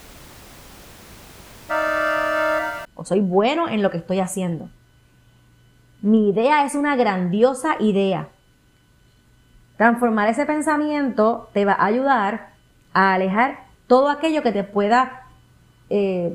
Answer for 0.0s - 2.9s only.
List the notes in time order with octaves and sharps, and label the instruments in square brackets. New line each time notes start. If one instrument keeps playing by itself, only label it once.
[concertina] D#4 D5 E5 F5